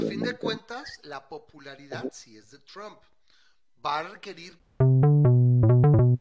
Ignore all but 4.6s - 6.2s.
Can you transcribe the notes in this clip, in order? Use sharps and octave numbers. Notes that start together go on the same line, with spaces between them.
C3
D3
B2
A2
B2
D3
A2
B2